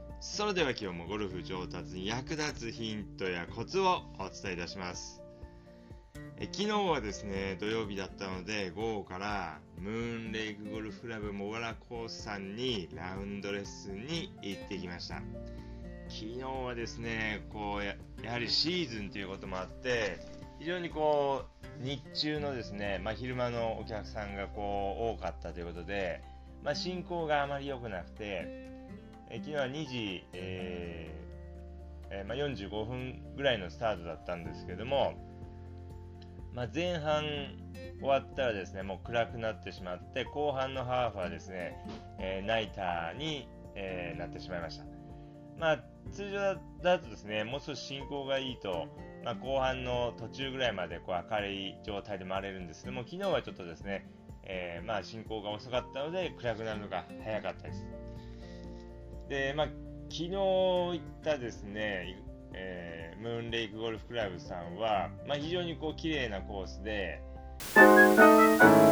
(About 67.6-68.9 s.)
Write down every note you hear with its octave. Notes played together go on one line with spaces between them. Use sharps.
G#3 D#4 F#4 C5 A5
G#5
A3 D#4 A4 D#5 F#5
E5
G#2 D#3 A3 C#4 E4 F#5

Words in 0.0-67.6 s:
それでは今日もゴルフ上達に役立つヒントやコツをお伝えいたします。え昨日はですね、土曜日だったので、午後からムーンレイクゴルフクラブモガラコースさんにラウンドレッスンに行ってきました。昨日はですね、こうややはりシーズンということもあって、非常にこう日中のですね、まあ、昼間のお客さんがこう多かったということで、まあ、進行があまり良くなくて、え昨日は2時、えーえー、まあ、45分ぐらいのスタートだったんですけども、まあ、前半終わったらですねもう暗くなってしまって後半のハーフはですね、えー、ナイターに、えなってしまいました。まあ、通常だとですねもう少し進行がいいとまあ、後半の途中ぐらいまでこう明るい状態で回れるんですけども、昨日はちょっとですね、えー、まあ進行が遅かったので暗くなるのが早かったです。で、まあ、昨日行ったですね、えー、ムーンレイクゴルフクラブさんは、まあ、非常にこう綺麗なコースで、